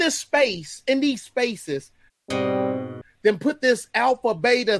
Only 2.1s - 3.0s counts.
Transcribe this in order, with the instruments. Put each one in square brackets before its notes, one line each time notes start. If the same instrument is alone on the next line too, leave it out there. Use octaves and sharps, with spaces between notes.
[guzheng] G#2 B2 D#5 [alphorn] G3 [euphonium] C4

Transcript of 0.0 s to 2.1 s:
this space, in these spaces,